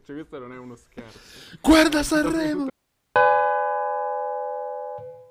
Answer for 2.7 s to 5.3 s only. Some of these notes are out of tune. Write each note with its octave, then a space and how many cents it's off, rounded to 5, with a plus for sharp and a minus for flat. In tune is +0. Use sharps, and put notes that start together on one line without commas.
B4 +35 D5 +0 G#5 +0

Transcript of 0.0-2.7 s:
Cioè, questo non è uno scherzo. Guarda Sanremo!